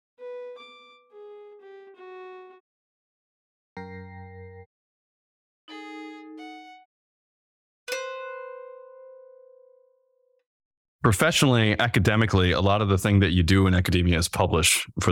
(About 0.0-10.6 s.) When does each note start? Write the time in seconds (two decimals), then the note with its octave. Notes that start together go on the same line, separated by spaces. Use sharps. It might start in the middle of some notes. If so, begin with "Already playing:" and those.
0.19 B4
0.58 D6
1.12 G#4
1.61 G4
1.96 F#4
3.77 F#2 A#4 G5 A#6 C7
5.68 D#4 G#4 A4
6.37 F#5
7.88 B4 C5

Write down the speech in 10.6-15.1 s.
Professionally, academically, a lot of the thing that you do in academia is publish for